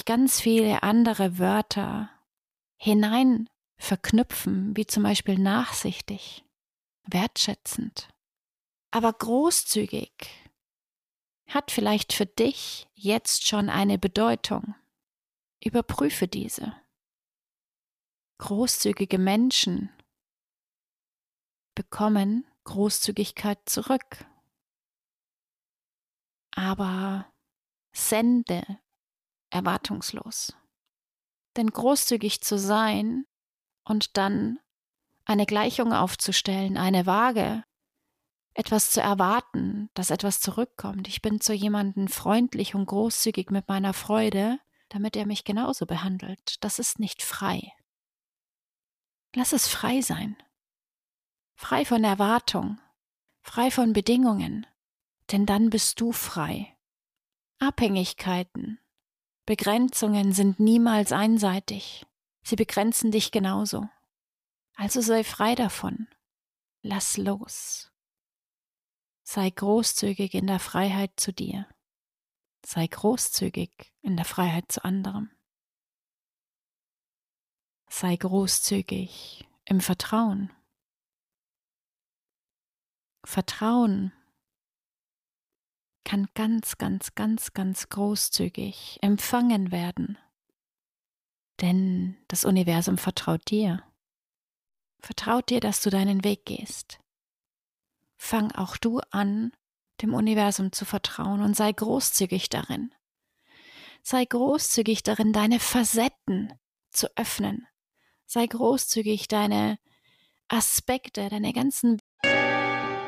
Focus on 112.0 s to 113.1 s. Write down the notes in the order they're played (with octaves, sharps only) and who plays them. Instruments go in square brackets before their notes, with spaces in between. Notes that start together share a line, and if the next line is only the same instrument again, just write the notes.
[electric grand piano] B2 D4 D#5 [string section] G4 G#5 [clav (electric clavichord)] C#5